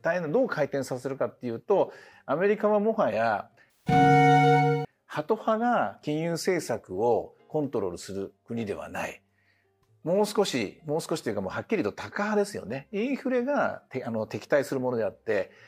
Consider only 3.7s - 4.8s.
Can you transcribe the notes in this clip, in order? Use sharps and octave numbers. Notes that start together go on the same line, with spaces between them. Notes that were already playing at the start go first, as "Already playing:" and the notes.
D3 C#4 A#4 F#5